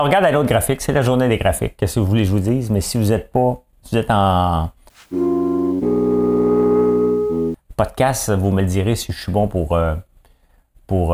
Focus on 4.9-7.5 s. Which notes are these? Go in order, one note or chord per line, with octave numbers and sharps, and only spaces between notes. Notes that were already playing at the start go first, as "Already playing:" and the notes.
F#2 F4
B1 G#4
E2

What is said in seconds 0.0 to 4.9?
on regarde un autre graphique. C'est la journée des graphiques. Qu'est-ce que vous voulez que je vous dise? Mais si vous êtes pas, si vous êtes en